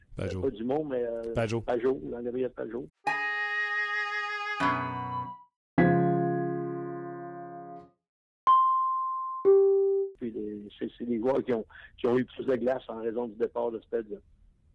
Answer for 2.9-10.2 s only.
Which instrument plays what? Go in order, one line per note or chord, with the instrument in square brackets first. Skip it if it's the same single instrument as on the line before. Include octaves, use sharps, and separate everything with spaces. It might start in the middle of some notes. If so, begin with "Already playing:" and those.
[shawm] G#4 [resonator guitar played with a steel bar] G#5 [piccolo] A#6
[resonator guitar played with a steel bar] F#2 B2 [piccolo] B5
[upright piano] C#3 F3 G#3 G#6 B6
[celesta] C6
G4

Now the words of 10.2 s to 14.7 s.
Puis c'est des joueurs qui ont, qui ont eu plus de glace en raison du départ de Spezza.